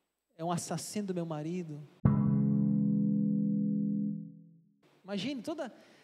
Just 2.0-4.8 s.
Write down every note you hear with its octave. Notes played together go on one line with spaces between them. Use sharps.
C#3 E3 G#3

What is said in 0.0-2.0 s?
é um assassino do meu marido.